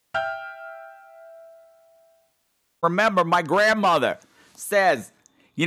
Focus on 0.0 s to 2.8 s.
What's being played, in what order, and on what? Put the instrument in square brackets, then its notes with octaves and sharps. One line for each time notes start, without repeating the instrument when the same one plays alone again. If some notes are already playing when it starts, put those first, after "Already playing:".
[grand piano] E5 G5 F6 G6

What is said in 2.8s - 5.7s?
remember, my grandmother says, you